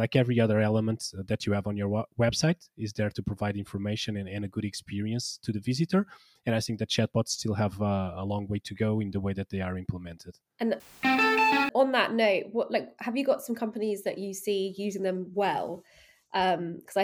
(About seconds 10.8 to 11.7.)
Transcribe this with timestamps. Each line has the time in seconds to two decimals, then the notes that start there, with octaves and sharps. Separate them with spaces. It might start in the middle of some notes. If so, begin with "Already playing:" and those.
11.05 C4
11.18 A4
11.39 A5
11.52 C#4